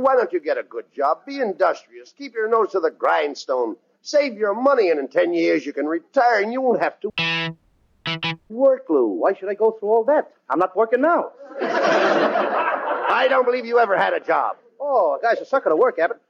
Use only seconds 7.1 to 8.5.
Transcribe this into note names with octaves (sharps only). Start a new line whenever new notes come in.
E3
E3
E3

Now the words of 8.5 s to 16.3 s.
work, Lou. Why should I go through all that? I'm not working now. I don't believe you ever had a job. Oh, a guy's a sucker to work, Abbott.